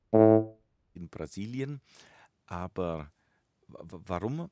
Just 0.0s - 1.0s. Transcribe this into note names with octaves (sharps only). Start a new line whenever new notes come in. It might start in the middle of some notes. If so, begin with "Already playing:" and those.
A2